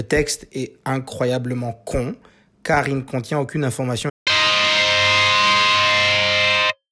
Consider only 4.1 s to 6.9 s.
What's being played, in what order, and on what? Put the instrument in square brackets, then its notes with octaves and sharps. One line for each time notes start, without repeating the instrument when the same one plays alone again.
[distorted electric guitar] C5 D#5